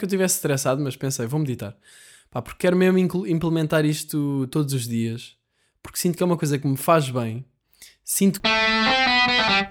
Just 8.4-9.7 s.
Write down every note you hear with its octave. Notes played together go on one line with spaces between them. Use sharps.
A3
C4
B3
B3
A3
G3